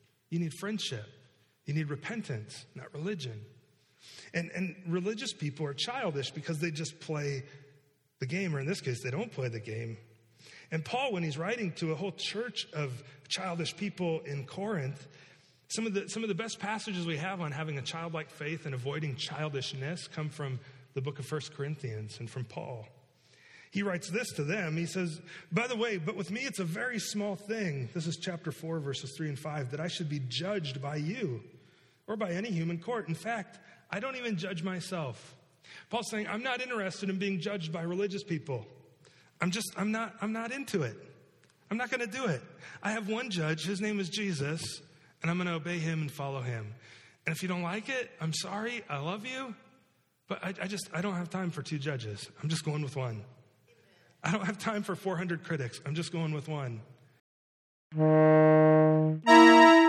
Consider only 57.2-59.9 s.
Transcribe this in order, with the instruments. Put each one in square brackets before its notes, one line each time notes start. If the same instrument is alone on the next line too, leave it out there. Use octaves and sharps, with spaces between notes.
[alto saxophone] D#3
[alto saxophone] A#3 [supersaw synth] E4 A#5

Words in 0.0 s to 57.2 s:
You need friendship. You need repentance, not religion. And, and religious people are childish because they just play the game, or in this case, they don't play the game. And Paul, when he's writing to a whole church of childish people in Corinth, some of the, some of the best passages we have on having a childlike faith and avoiding childishness come from the book of First Corinthians and from Paul. He writes this to them. He says, By the way, but with me it's a very small thing. This is chapter 4, verses 3 and 5, that I should be judged by you or by any human court. In fact, I don't even judge myself. Paul's saying, I'm not interested in being judged by religious people. I'm just, I'm not, I'm not into it. I'm not going to do it. I have one judge. His name is Jesus, and I'm going to obey him and follow him. And if you don't like it, I'm sorry. I love you. But I, I just, I don't have time for two judges. I'm just going with one. I don't have time for 400 critics. I'm just going with one.